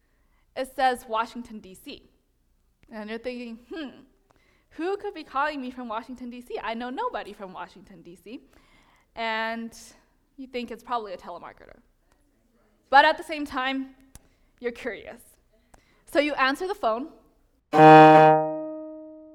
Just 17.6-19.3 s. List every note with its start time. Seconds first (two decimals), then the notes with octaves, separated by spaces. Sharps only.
17.75 D#3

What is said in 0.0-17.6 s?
it says Washington, D.C. And you're thinking, hmm, who could be calling me from Washington, D.C.? I know nobody from Washington, D.C. And you think it's probably a telemarketer. But at the same time, you're curious. So you answer the phone,